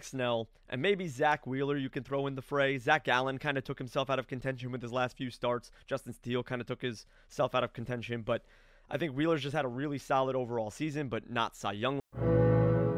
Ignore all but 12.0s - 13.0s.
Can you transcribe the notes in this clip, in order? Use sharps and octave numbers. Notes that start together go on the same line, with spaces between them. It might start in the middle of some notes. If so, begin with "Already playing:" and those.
B1 A#2 C#3 E3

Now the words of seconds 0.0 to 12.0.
Snell, and maybe Zack Wheeler you can throw in the fray. Zac Gallen kind of took himself out of contention with his last few starts. Justin Steele kind of took himself out of contention, but I think Wheeler's just had a really solid overall season, but not Cy Young